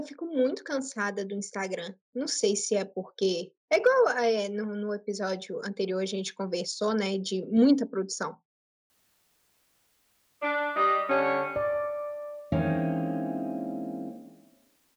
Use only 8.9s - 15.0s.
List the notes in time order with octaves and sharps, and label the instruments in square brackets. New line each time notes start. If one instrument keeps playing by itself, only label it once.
[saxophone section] D4
G3 D#5
D3 G3 C#4 C#5
[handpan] D5
[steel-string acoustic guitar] E3 G#3 A#3 C4 C#4 D#4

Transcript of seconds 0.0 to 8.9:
fico muito cansada do Instagram. Não sei se é porque é igual é, no, no, episódio anterior a gente conversou, né, de muita produção.